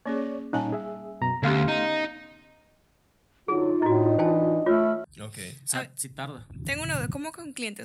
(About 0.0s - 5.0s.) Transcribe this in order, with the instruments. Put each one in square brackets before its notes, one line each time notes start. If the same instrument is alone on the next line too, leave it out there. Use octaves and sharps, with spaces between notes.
[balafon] A#3 C#4 G#4 [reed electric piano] C#5 D5
[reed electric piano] A#2 C#4 D#4 [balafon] G3 G#5 A5
[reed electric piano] G#4 E5
F#2 B2 A#5
[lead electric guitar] D2 [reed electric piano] A3 F5 C6 [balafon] B3 C#4 G4
[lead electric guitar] D#4 [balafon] A#5
[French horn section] F#2 D3 F#3 [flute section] D#4 F4 [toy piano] G#4
[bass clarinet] A2 [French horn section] D4 D#5 [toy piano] E4 F#4
[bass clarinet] E3 [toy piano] C5 G5 A5
[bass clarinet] A3 [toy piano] F4 C#5 [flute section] B5 E6 F6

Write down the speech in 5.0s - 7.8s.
Ok. O sea, ver. sí tarda. Tengo uno, ¿cómo con clientes?